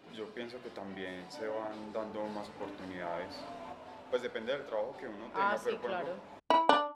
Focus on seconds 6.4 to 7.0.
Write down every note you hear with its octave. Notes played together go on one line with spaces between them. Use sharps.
E4
D4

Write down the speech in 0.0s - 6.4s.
yo pienso que también se van dando más oportunidades. Pues depende del trabajo que uno tenga, Ah, sí, pero por ejemplo, claro.